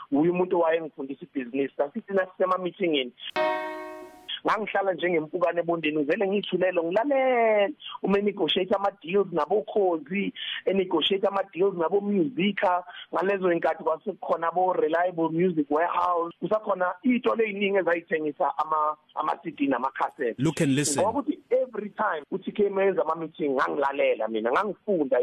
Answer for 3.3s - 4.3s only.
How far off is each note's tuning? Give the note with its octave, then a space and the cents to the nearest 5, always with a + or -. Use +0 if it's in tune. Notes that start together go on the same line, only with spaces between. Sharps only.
D#4 +0 F#4 -20